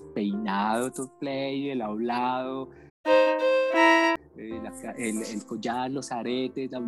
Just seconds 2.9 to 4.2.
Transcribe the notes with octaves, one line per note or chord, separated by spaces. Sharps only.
D#4 C5
C5
E4 A#5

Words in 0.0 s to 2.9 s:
peinado, todo play, el hablado,